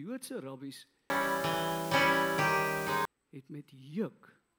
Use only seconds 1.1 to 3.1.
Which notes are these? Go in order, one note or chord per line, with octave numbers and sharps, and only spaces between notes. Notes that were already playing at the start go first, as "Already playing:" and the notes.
Already playing: E3 G3 C#4 E4
E3
G3 C#4 E4
D#3 G4
G#3 D#4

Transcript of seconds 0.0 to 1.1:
Joodse rabbies